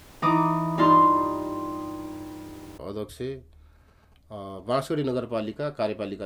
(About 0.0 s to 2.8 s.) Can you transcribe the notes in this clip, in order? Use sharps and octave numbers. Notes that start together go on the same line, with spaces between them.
E3 D#4 A#5 D6 D#6
G2 D#4 F4 A5 C6